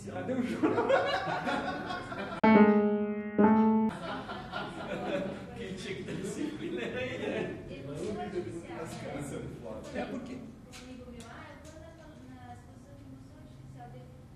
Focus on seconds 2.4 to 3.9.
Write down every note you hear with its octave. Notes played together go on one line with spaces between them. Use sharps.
A3
G#3
G#3
A3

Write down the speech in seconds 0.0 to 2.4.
Cadê o juro?